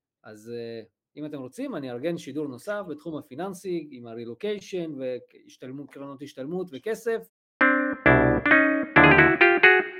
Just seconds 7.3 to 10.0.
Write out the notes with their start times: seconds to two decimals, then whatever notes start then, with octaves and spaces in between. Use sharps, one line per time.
7.61 C4 D4
8.06 C2 B2 G3 D4 E4
8.46 D4
8.51 C#4 D#4
8.96 D#2 D3 F3 D4 E4
9.04 G#4
9.11 G4
9.18 E4 F#4
9.41 F4 G4
9.63 F#4 G#4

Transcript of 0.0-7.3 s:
אז אה, אם אתם רוצים, אני אארגן שידור נוסף בתחום הפיננסי עם הרילוקיישן והשתלמות, קרנות השתלמות וכסף,